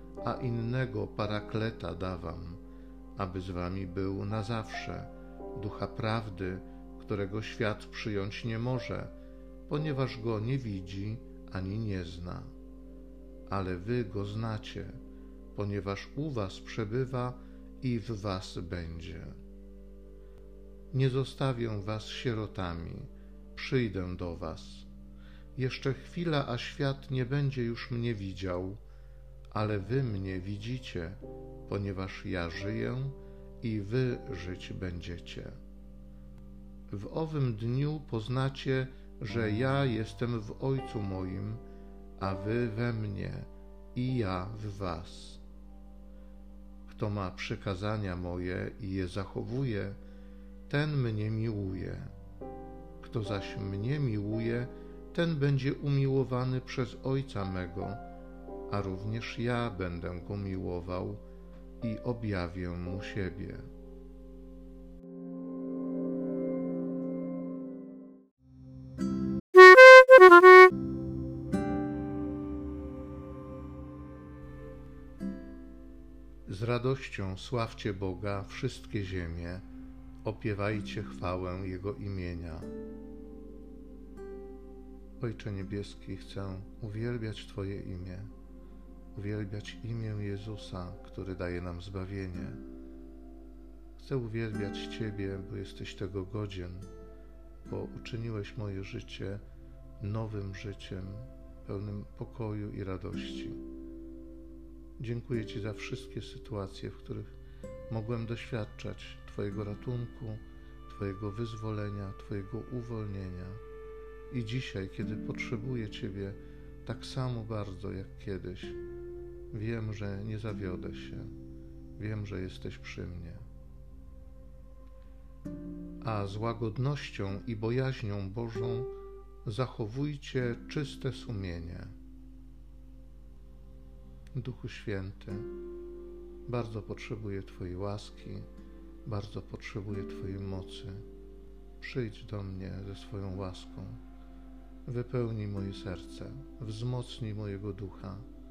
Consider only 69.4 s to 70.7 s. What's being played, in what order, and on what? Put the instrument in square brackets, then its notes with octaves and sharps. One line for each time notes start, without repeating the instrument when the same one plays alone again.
[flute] F#4
C5
C5
F#4
F4
F#4